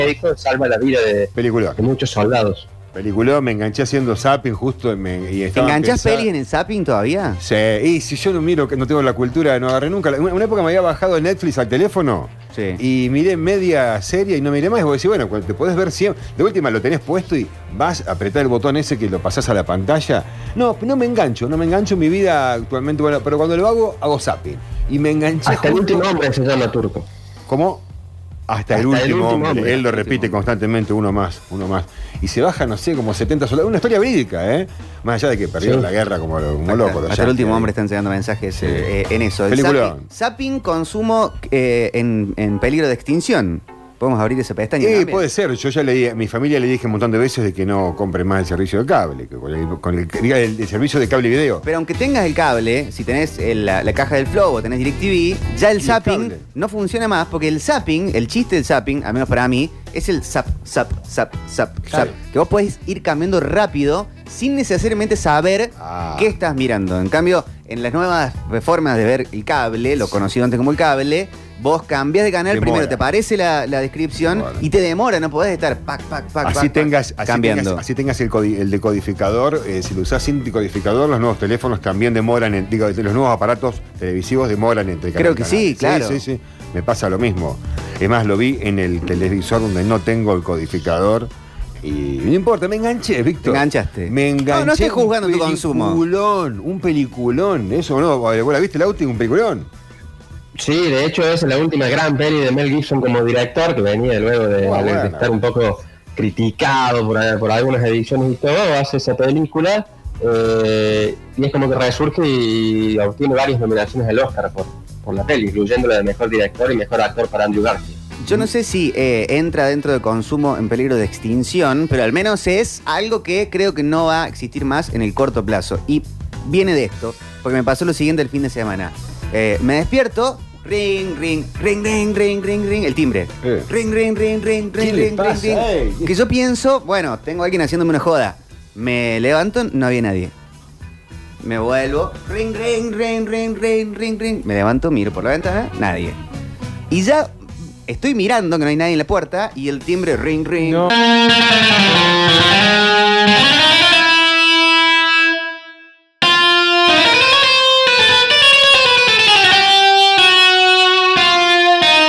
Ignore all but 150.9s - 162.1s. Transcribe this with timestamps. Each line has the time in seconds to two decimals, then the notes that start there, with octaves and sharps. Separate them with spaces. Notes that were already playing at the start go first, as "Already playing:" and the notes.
Already playing: A#3
151.29 A#3
151.41 A#3
151.51 A3
151.63 A3
151.71 G#3
151.79 G3
151.87 E3
151.95 F3
152.29 E3
152.40 F3
152.51 G3
152.61 G#3
153.27 G#3
153.36 C4
153.44 C#4
153.52 D4
153.60 D#4
153.71 E4
153.82 F4
153.93 E4
156.23 F4
156.89 D#4
156.98 E4
157.06 A#4
157.14 B4
157.22 C5
157.33 C#5
157.44 C5
157.87 B4
157.99 A4
158.09 B4
158.31 D5
158.43 C#5
158.53 C#5
158.64 C#5
158.75 C5
158.86 B4
158.98 B4
159.08 A4
159.19 A4
159.28 G#4
159.36 G4
159.45 F#4
159.52 G4
160.19 F#4
161.17 F4
161.83 D#4